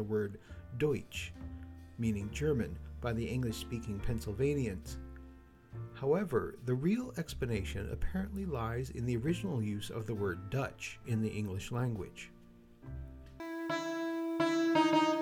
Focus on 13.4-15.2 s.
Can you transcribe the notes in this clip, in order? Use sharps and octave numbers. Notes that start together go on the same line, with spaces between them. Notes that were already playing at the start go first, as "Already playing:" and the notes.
Already playing: E4
E4
E4
D#4
D#4